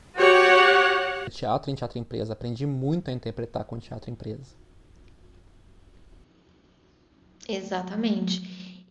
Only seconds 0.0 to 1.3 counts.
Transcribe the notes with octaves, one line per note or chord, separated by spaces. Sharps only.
F#4 G4 C#5 F#5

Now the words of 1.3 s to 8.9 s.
teatro em teatro empresa, aprendi muito a interpretar com teatro empresa. Exatamente.